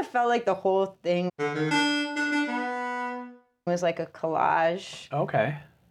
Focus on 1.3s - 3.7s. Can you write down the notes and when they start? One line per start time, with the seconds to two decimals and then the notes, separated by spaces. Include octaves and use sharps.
1.39 D3
1.55 D#3
1.71 D4
2.16 D4
2.32 D4
2.48 B3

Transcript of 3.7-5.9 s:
was like a collage. Okay.